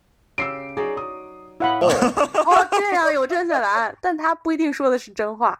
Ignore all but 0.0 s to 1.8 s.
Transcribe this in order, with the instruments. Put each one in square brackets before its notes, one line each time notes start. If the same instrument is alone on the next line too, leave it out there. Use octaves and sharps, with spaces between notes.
[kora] C#3 G4 [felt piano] E6 C7 D7
[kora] F#3 D#4 D5 [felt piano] G#4
[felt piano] D#6
[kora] A2 B3 [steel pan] E4 F#5 B5 [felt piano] F5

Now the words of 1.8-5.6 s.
哦，哦，这样有正确答案，但他不一定说的是真话。